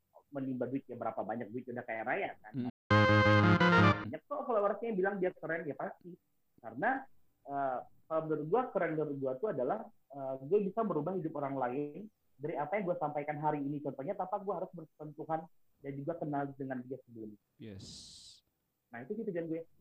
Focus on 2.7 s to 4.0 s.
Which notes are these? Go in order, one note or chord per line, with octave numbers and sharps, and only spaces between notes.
G#2 C5
G#2
G#2
F3
F3 B4
A#4
G#2
D5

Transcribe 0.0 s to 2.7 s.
menimba duit ya berapa banyak duit udah kayak raya kan hmm.